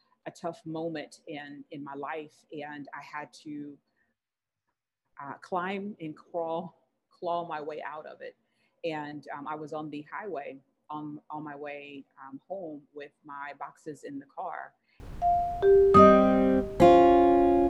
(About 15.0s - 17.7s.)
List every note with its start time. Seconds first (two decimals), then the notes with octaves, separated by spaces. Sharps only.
15.22 F5
15.62 G4
15.94 G3 C4 D#5 D#6
16.80 C#4 F4 C5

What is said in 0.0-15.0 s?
a tough moment in, in my life. And I had to uh, climb and crawl, claw my way out of it. And um, I was on the highway on, on my way home with my boxes in the car.